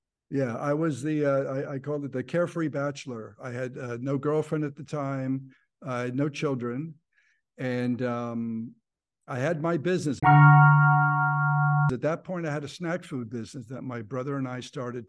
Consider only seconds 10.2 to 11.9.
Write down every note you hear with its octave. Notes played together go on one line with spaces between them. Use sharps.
D3 F#5 A#5 C#6 F6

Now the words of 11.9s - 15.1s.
At that point, I had a snack food business that my brother and I started